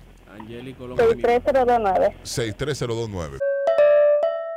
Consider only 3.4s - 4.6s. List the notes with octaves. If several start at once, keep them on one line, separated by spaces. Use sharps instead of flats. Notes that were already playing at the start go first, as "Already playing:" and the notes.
Already playing: C#5
E5
D5
E5